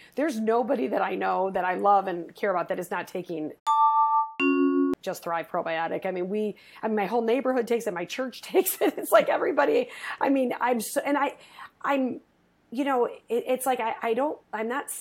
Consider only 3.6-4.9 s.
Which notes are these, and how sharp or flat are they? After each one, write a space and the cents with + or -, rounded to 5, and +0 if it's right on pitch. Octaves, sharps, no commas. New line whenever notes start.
A5 +15 D6 +0
C#4 -5 F4 +45